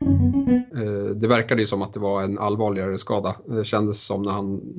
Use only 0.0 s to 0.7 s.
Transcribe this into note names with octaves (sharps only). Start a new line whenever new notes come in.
D4
F#2 D3 C#4
B3
C#4
B3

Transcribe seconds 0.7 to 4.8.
Eh, det verkade ju som att det var en allvarligare skada. Det kändes som när han